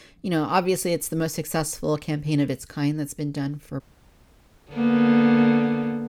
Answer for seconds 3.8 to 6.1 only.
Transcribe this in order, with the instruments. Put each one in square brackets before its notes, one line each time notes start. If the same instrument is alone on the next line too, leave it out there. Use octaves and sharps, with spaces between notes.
[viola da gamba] D3 A#3 B3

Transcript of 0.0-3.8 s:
you know obviously it's the most successful campaign of its kind that's been done for